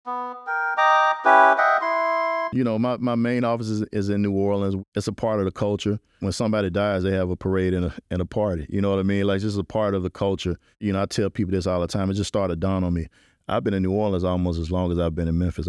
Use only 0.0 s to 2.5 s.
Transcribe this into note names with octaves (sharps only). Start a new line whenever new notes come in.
B3
A#4 G5
D#5 G5 A#5 D6
C#4 E4 G4 B4
D#5 E5 F#5 G5
E4 C6